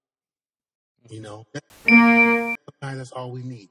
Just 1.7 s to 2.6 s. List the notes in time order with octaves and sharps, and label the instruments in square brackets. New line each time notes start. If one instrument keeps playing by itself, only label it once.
[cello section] A#3 [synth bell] D7